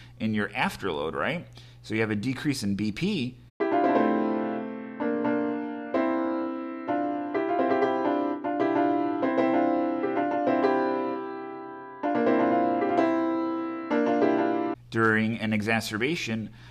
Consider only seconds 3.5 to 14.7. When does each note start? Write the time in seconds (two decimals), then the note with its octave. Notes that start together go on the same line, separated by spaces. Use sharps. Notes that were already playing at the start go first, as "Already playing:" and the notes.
3.60 E4 G4
3.71 D4 F4
3.84 C4 E4
3.89 D4
3.95 A3 C4
5.00 A#3 D4
5.24 A#3 D4
5.94 C4 E4
6.88 D4 F4
7.34 E4 G4
7.48 F4
7.59 C4 E4
7.69 E4 G4
7.82 E4 G4
8.05 D4 F4
8.44 D4 F4
8.60 E4 G4
8.75 D4 F4
9.22 C4 E4
9.38 C4 E4
9.53 D4 F4
10.03 G4
10.15 D4 F4
10.31 D4 F4
10.47 C4 E4
10.63 E4 G4
12.03 D4 F4
12.15 A#3 D4
12.26 C4 E4
12.39 D4 F4
12.51 D4 F4
12.81 G4
12.89 F4
12.97 C4 E4
13.91 A#3 D4
14.06 D4 F4
14.22 E4 G4
14.37 D4 F4